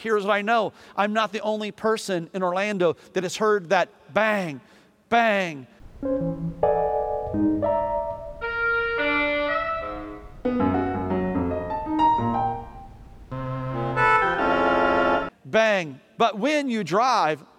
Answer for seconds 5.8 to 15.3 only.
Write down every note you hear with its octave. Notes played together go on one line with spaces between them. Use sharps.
C#4 C5
E3
A4 B4 D5 D#5 F#5 G#5
G2 G#3 D#4
D5 E5 A#5
A#4
D4
E5
G#2
B3
F#2
F#4
F#2
F#3
F2
D#5
A5
D#4
A#5
A#2
G5
C3
A#2
A4 B4 A5
F3 G4 G5
F2 G#3 C#4 E4 A4 F5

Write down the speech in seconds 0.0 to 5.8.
Here's what I know I'm not the only person in Orlando that has heard that bang, bang,